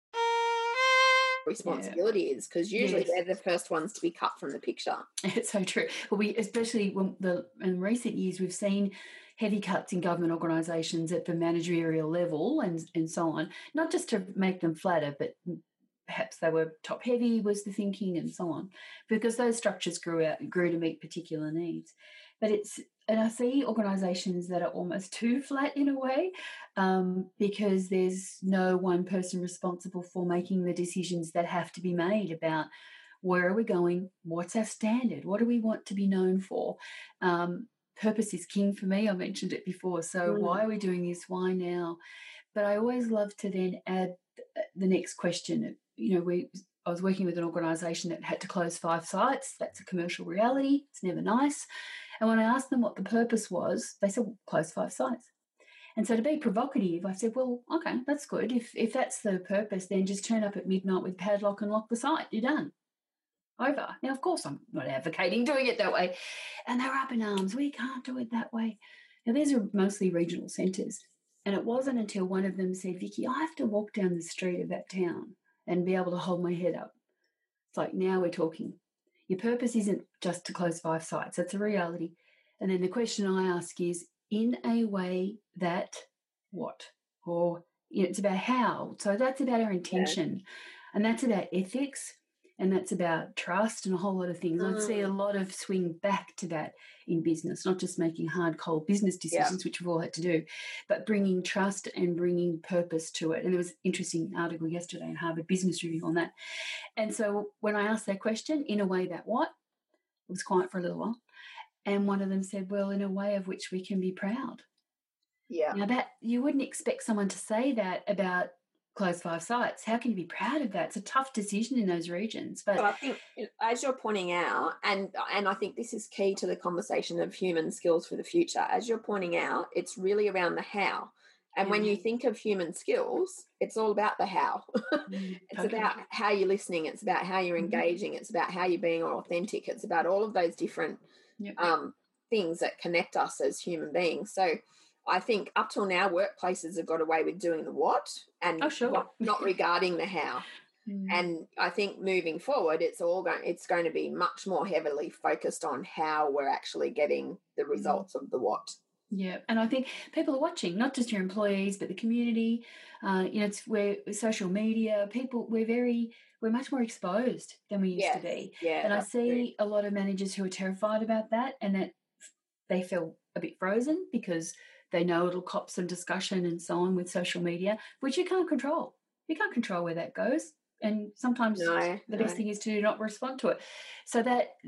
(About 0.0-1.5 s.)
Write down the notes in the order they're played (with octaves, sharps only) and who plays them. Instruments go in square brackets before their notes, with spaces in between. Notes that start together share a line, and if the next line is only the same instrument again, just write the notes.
[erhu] A#4
C5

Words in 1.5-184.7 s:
responsibility is because usually Yes. they're the first ones to be cut from the picture. It's so true. Well, we especially when the in recent years we've seen heavy cuts in government organisations at the managerial level and and so on. Not just to make them flatter, but perhaps they were top heavy was the thinking and so on, because those structures grew out grew to meet particular needs. But it's and I see organisations that are almost too flat in a way, um, because there's no one person responsible for making the decisions that have to be made about where are we going what's our standard what do we want to be known for um, purpose is king for me i mentioned it before so Mm. why are we doing this why now but i always love to then add the next question you know we i was working with an organization that had to close five sites that's a commercial reality it's never nice and when i asked them what the purpose was they said well, close five sites and so to be provocative, I said, well, okay, that's good. If if that's the purpose, then just turn up at midnight with padlock and lock the site. You're done. Over. Now, of course, I'm not advocating doing it that way. And they were up in arms. We can't do it that way. Now, these are mostly regional centres. And it wasn't until one of them said, Vicky, I have to walk down the street of that town and be able to hold my head up. It's like, now we're talking. Your purpose isn't just to close five sites, that's a reality. And then the question I ask is, in a way that what? Or you know, it's about how. So that's about our intention. And that's about ethics. And that's about trust and a whole lot of things. I'd see a mm. lot of swing back to that in business, not just making hard, cold business decisions, which we've all had to do, but bringing trust and bringing purpose to it. And there was an interesting article yesterday in Harvard Business Review on that. And so when I asked that question, in a way that what? It was quiet for a little while. And one of them said, well, in a way of which we can be proud. Yeah. Now that you wouldn't expect someone to say that about close five sites. How can you be proud of that? It's a tough decision in those regions. But, But I think, as you're pointing out, and and I think this is key to the conversation of human skills for the future. As you're pointing out, it's really around the how. And when you think of human skills, it's all about the how. Mm, It's totally. about how you're listening. It's about how you're Mhm. engaging. It's about how you're being authentic. It's about all of those different Yep. um, things that connect us as human beings. So I think up till now, workplaces have got away with doing the what and Oh, sure. not, not regarding the how. Mm. And I think moving forward, it's all going. It's going to be much more heavily focused on how we're actually getting the Mm-hmm. results of the what. Yeah, and I think people are watching, not just your employees, but the community. Uh, you know, it's where social media, people, we're very, we're much more exposed than we used Yes. to be. Yeah, and I that's true. see a lot of managers who are terrified about that and that they feel a bit frozen because they know it'll cop some discussion and so on with social media, which you can't control. You can't control where that goes. And sometimes No, the best no. thing is to not respond to it. So that